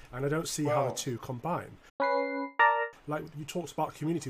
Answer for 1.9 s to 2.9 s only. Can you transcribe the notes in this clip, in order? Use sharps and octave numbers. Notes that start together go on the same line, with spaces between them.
C#4 B4 C7
A#4 D5 A5 A#5